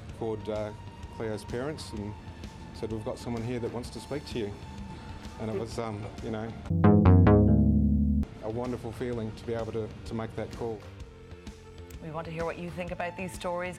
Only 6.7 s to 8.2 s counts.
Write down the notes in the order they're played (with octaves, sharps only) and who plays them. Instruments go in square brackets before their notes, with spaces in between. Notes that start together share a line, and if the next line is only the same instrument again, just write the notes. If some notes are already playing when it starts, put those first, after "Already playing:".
Already playing: [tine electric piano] F#2 E3
[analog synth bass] G#2 [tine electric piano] E3
[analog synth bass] F#2 [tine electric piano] B3
[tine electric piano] D2 [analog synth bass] G#2
[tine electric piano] D2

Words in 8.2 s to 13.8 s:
a wonderful feeling to be able to, to make that call. We want to hear what you think about these stories.